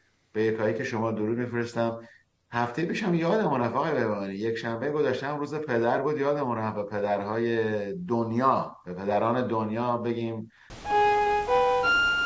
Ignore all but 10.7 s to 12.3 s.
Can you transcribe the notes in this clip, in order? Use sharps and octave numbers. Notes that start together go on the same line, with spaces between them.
G#4 G#5
B4 G5
F6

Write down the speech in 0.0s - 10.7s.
به یکایی که شما درود میفرستم. هفته پیشم یادمون رفت آقای یک شنبه گذاشتم روز پدر بود. یادمون رفت به پدرهای دنیا به پدران دنیا بگیم